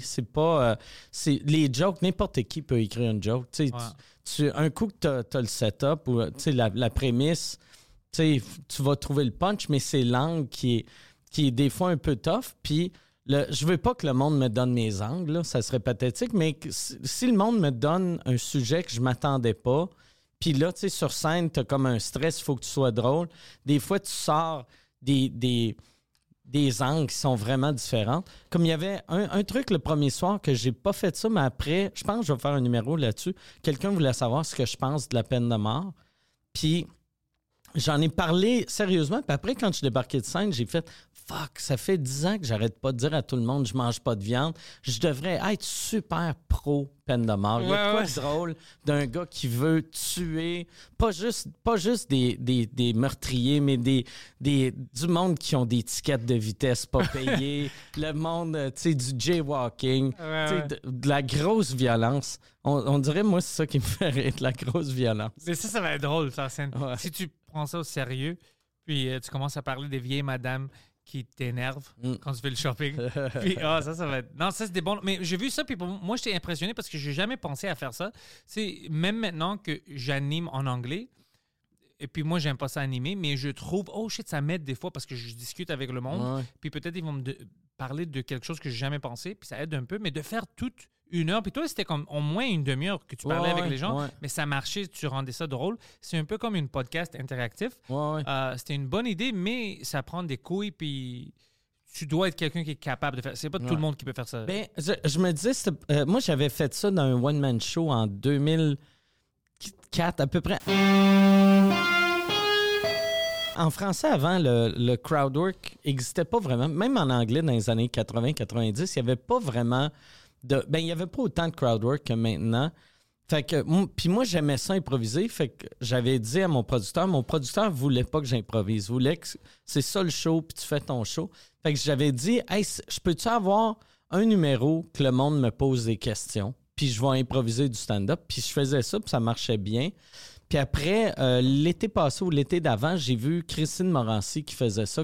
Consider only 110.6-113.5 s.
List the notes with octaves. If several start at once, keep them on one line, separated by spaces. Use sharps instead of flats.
G3
F4
G#4
E5